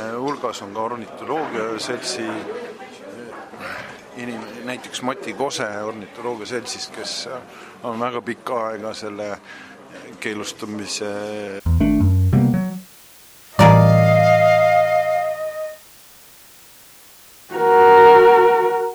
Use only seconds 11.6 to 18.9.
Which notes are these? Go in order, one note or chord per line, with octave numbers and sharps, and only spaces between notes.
E2
G#1 A3 D4
F#2
C3 G3 A#3 B3
F#3
A2 E3 G3 G#4 A#4 D5 D#5 F5
F#4 A#4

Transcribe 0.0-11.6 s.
hulgas on ka ornitoloogia seltsi inim-, näiteks Mati Kose ornitoloogia seltsist, kes on väga pikka aega selle keelustamise